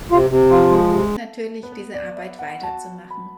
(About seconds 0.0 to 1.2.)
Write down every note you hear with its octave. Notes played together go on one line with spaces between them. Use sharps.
C3 F4
C3
F3 F4
G#3
C3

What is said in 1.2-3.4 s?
natürlich, diese Arbeit weiterzumachen.